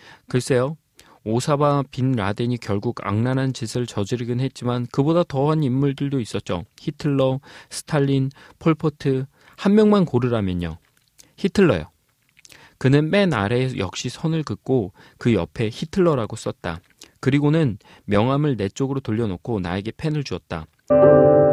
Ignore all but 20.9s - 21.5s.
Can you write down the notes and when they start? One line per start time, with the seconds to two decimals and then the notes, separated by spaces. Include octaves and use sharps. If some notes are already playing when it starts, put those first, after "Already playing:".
Already playing: D3 C4 G4 D5
21.02 D3 C4 G4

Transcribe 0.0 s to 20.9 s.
글쎄요. 오사마 빈 라덴이 결국 악랄한 짓을 저지르긴 했지만 그보다 더한 인물들도 있었죠. 히틀러, 스탈린, 폴포트 한 명만 고르라면요. 히틀러요. 그는 맨 아래에 역시 선을 긋고 그 옆에 히틀러라고 썼다. 그리고는 명함을 내 쪽으로 돌려놓고 나에게 펜을 주었다.